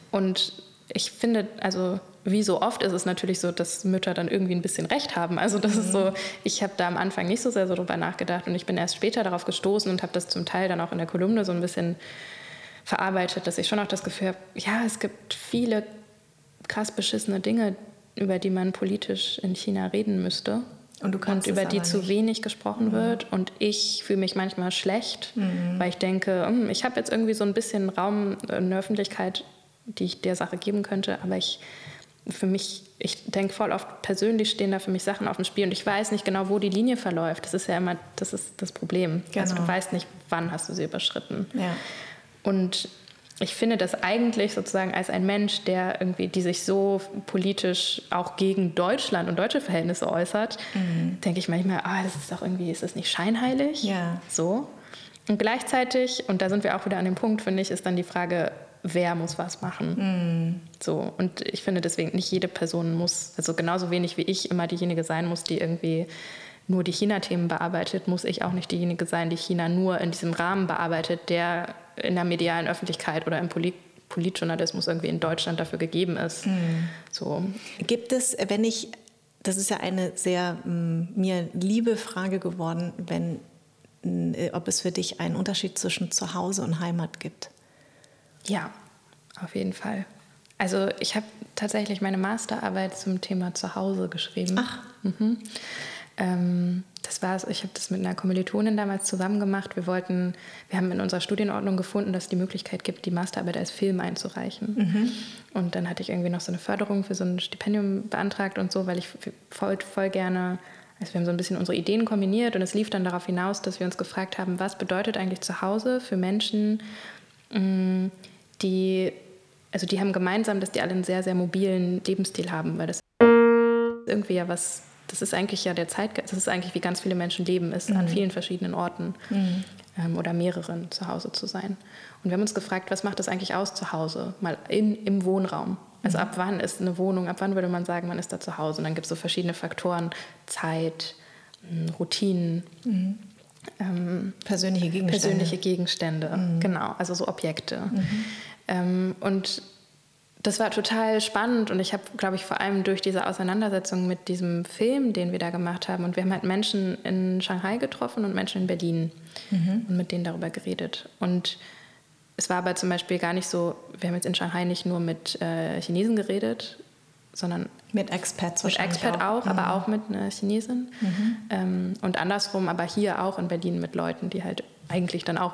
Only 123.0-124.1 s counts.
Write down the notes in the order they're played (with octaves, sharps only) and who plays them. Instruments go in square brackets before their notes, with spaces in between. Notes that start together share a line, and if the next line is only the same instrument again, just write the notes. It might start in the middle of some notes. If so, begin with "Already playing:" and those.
[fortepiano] A#3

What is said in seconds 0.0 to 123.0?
Und ich finde, also wie so oft ist es natürlich so, dass Mütter dann irgendwie ein bisschen recht haben. Also das mhm. ist so, ich habe da am Anfang nicht so sehr so drüber nachgedacht und ich bin erst später darauf gestoßen und habe das zum Teil dann auch in der Kolumne so ein bisschen verarbeitet, dass ich schon auch das Gefühl habe, ja, es gibt viele krass beschissene Dinge, über die man politisch in China reden müsste. Und, und über die zu wenig gesprochen mhm. wird. Und ich fühle mich manchmal schlecht, mhm. weil ich denke, hm, ich habe jetzt irgendwie so ein bisschen Raum in der Öffentlichkeit, die ich der Sache geben könnte, aber ich für mich, ich denke voll oft persönlich stehen da für mich Sachen auf dem Spiel und ich weiß nicht genau, wo die Linie verläuft. Das ist ja immer, das ist das Problem. Genau. Also du weißt nicht, wann hast du sie überschritten. Ja. Und ich finde das eigentlich sozusagen als ein Mensch, der irgendwie, die sich so politisch auch gegen Deutschland und deutsche Verhältnisse äußert, mhm. denke ich manchmal, ah, das ist doch irgendwie, ist das nicht scheinheilig? Ja. So. Und gleichzeitig, und da sind wir auch wieder an dem Punkt, finde ich, ist dann die Frage, wer muss was machen? Mhm. So. Und ich finde deswegen, nicht jede Person muss, also genauso wenig wie ich immer diejenige sein muss, die irgendwie nur die China-Themen bearbeitet, muss ich auch nicht diejenige sein, die China nur in diesem Rahmen bearbeitet, der in der medialen Öffentlichkeit oder im Polit Politjournalismus irgendwie in Deutschland dafür gegeben ist. Mhm. So. Gibt es, wenn ich, das ist ja eine sehr mm, mir liebe Frage geworden, wenn, äh, ob es für dich einen Unterschied zwischen Zuhause und Heimat gibt? Ja, auf jeden Fall. Also ich habe tatsächlich meine Masterarbeit zum Thema Zuhause geschrieben. Ach. Mhm. Ähm, das war ich habe das mit einer Kommilitonin damals zusammen gemacht. Wir wollten, wir haben in unserer Studienordnung gefunden, dass es die Möglichkeit gibt, die Masterarbeit als Film einzureichen. Mhm. Und dann hatte ich irgendwie noch so eine Förderung für so ein Stipendium beantragt und so, weil ich voll, voll gerne, also wir haben so ein bisschen unsere Ideen kombiniert und es lief dann darauf hinaus, dass wir uns gefragt haben, was bedeutet eigentlich zu Hause für Menschen, mm, die, also die haben gemeinsam, dass die alle einen sehr, sehr mobilen Lebensstil haben, weil das